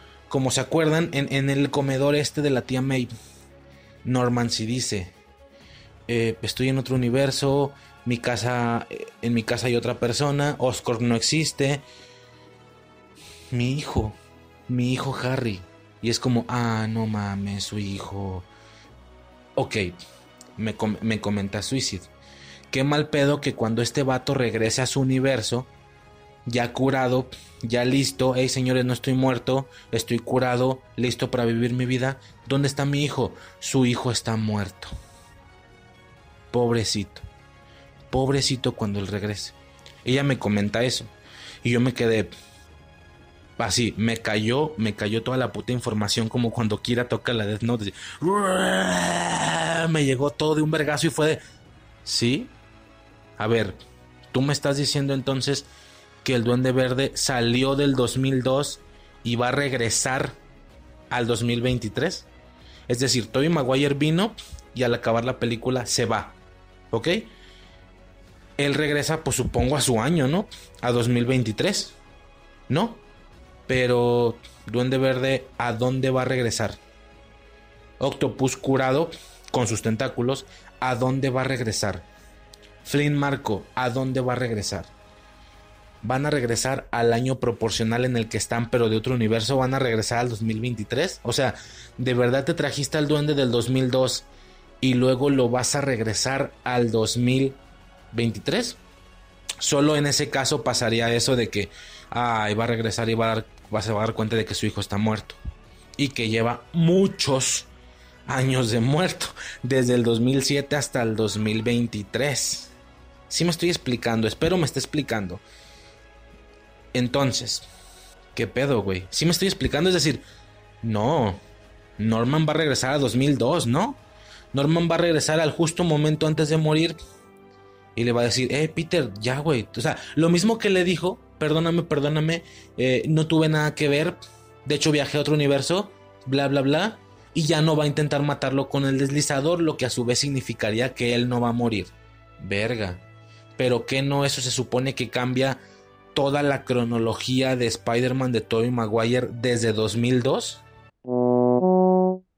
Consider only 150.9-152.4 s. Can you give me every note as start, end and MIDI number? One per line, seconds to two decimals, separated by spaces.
151.07 151.59 47
151.61 152.12 54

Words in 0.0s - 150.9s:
como se acuerdan, en, el comedor este de la tía May. Norman si dice, eh, estoy en otro universo, mi casa, eh, en mi casa hay otra persona, Oscar no existe. Mi hijo, mi hijo Harry. Y es como, ah, no mames, su hijo. Ok, me, me comenta Suicide. Qué mal pedo que cuando este vato regrese a su universo, ya curado, ya listo, hey señores, no estoy muerto, estoy curado, listo para vivir mi vida. ¿Dónde está mi hijo? Su hijo está muerto. Pobrecito. Pobrecito cuando él regrese. Ella me comenta eso. Y yo me quedé así, me cayó, me cayó toda la puta información como cuando quiera toca la Death Note. Me llegó todo de un vergazo y fue de... ¿Sí? A ver, tú me estás diciendo entonces que el Duende Verde salió del 2002 y va a regresar al 2023. Es decir, Tobey Maguire vino y al acabar la película se va. ¿Ok? Él regresa, pues supongo, a su año, ¿no? A 2023. ¿No? Pero Duende Verde, ¿a dónde va a regresar? Octopus curado con sus tentáculos, ¿a dónde va a regresar? Flynn Marco, ¿a dónde va a regresar? Van a regresar al año proporcional en el que están, pero de otro universo, van a regresar al 2023. O sea, ¿de verdad te trajiste al duende del 2002 y luego lo vas a regresar al 2023? Solo en ese caso pasaría eso de que, ah, va a regresar y va a dar, a dar cuenta de que su hijo está muerto. Y que lleva muchos años de muerto, desde el 2007 hasta el 2023. Si me estoy explicando, espero me esté explicando. Entonces, ¿qué pedo, güey? Si me estoy explicando, es decir, no, Norman va a regresar a 2002, ¿no? Norman va a regresar al justo momento antes de morir y le va a decir, eh, Peter, ya, güey. O sea, lo mismo que le dijo, perdóname, perdóname, eh, no tuve nada que ver, de hecho viajé a otro universo, bla, bla, bla, y ya no va a intentar matarlo con el deslizador, lo que a su vez significaría que él no va a morir. Verga. Pero que no, eso se supone que cambia toda la cronología de Spider-Man de Tobey Maguire desde 2002.